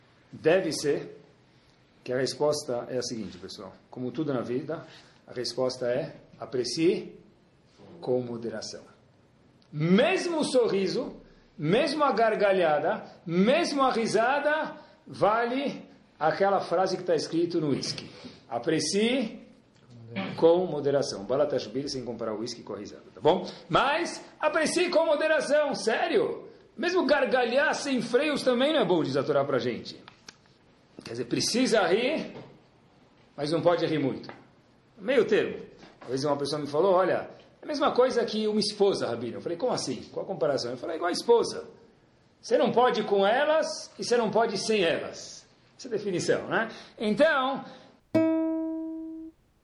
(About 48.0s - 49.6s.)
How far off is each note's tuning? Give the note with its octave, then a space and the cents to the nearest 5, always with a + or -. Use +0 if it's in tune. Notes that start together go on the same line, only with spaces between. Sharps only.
E4 -40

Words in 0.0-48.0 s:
deve ser que a resposta é a seguinte, pessoal. Como tudo na vida, a resposta é aprecie com moderação. Mesmo o sorriso, mesmo a gargalhada, mesmo a risada, vale aquela frase que está escrito no whisky. Aprecie com moderação. Balatashbir sem comparar o whisky com a risada, tá bom? Mas aprecie com moderação, sério. Mesmo gargalhar sem freios também não é bom, diz a pra gente. Quer dizer, precisa rir, mas não pode rir muito. Meio termo. Uma vez uma pessoa me falou, olha, é a mesma coisa que uma esposa, Rabino. Eu falei, como assim? Qual a comparação? Ele falou, é igual a esposa. Você não pode com elas e você não pode sem elas. Essa é a definição, né? Então,